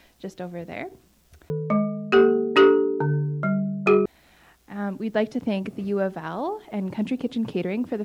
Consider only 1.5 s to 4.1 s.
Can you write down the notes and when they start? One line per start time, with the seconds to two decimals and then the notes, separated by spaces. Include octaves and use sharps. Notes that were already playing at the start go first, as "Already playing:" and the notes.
Already playing: D#3 A4
1.70 G#3
2.12 A#3 G4 A4
2.56 D4 G4 A4
3.00 D3
3.43 G3
3.86 G3 F#4 G#4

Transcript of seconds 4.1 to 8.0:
Um, we'd like to thank the U of L and Country Kitchen Catering for the